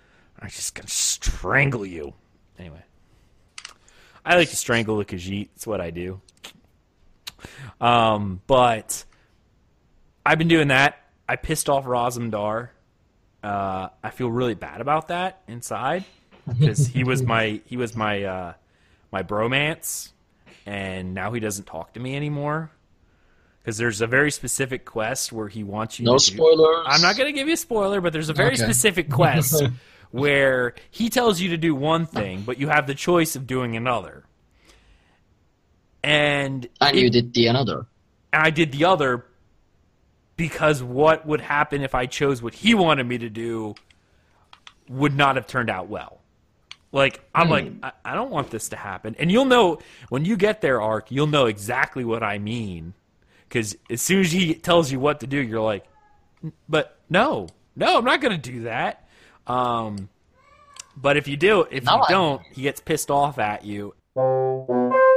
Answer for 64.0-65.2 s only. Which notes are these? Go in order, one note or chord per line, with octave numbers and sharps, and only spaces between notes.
C3
B2
C5